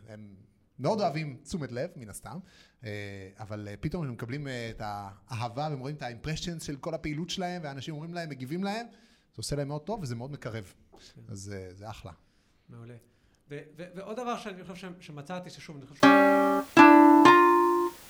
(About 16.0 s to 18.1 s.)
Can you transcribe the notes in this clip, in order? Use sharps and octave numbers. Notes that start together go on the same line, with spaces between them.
G3 C#4
D4 E4
F4 A#5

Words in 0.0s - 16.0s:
הם מאוד אוהבים תשומת לב, מן הסתם, אה, אבל אה, פתאום הם מקבלים אה, את האהבה, והם רואים את ה impressions של כל הפעילות שלהם, ואנשים אומרים להם, מגיבים להם, זה עושה להם מאוד טוב, וזה מאוד מקרב. אז אה, זה אחלה. מעולה. ו- ו- ועוד דבר שאני חושב שמצאתי, ששוב, אני חושב